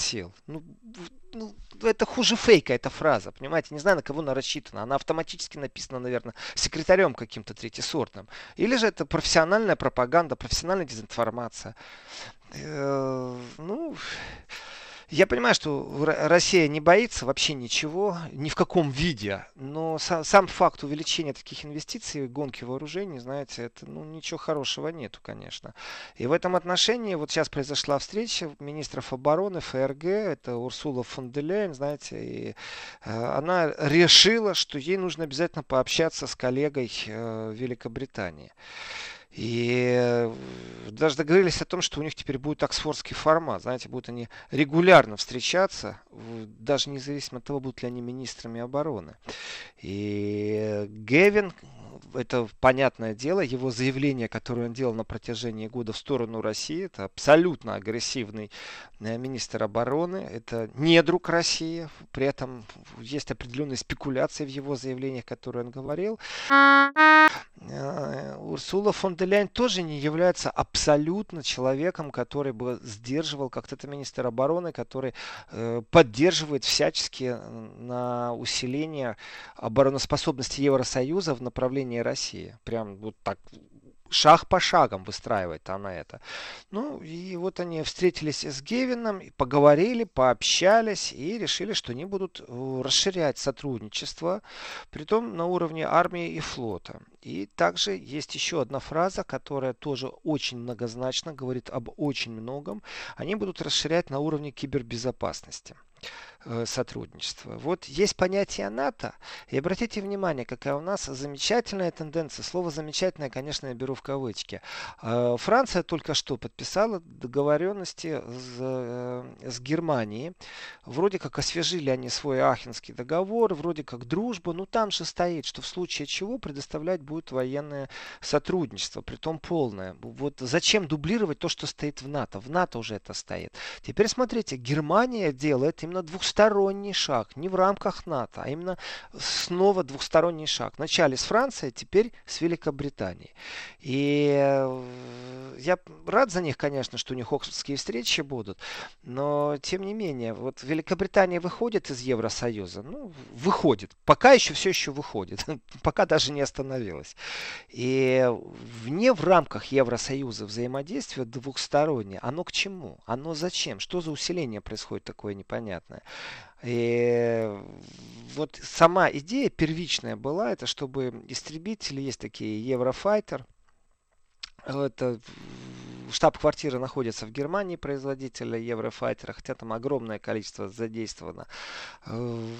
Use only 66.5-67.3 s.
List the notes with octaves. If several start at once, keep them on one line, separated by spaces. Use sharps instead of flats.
C#4
D#4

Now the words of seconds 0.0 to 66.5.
сил. Ну, ну, это хуже фейка, эта фраза, понимаете? Не знаю, на кого она рассчитана. Она автоматически написана, наверное, секретарем каким-то третьесортным. Или же это профессиональная пропаганда, профессиональная дезинформация. Э, ну... Я понимаю, что Россия не боится вообще ничего, ни в каком виде, но сам факт увеличения таких инвестиций, гонки вооружений, знаете, это ну, ничего хорошего нету, конечно. И в этом отношении вот сейчас произошла встреча министров обороны ФРГ, это Урсула фон де Лейн, знаете, и э, она решила, что ей нужно обязательно пообщаться с коллегой э, Великобритании. И э, даже договорились о том, что у них теперь будет оксфордский формат. Знаете, будут они регулярно встречаться, даже независимо от того, будут ли они министрами обороны. И Гевин, это понятное дело, его заявление, которое он делал на протяжении года в сторону России, это абсолютно агрессивный э, министр обороны, это не друг России, при этом есть определенные спекуляции в его заявлениях, которые он говорил.